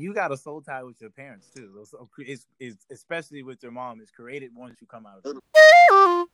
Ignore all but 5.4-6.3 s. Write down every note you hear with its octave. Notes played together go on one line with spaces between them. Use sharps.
D#5
F5
G4
F4